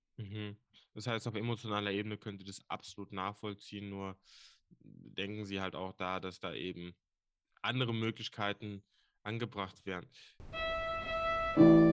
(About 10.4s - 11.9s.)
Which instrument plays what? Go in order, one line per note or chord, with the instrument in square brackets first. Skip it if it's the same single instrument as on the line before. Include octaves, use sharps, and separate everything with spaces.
[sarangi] E5
E5
[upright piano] A1 A2 [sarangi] D5